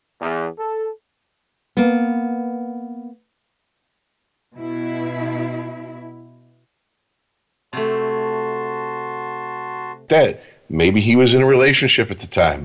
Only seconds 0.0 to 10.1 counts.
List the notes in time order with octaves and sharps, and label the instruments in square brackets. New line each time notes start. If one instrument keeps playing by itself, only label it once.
[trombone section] E2
A4
[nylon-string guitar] A#3 B3
[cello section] B2 E4
[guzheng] C3 A3 [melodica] F#4 A5 C6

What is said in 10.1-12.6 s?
that. Maybe he was in a relationship at the time.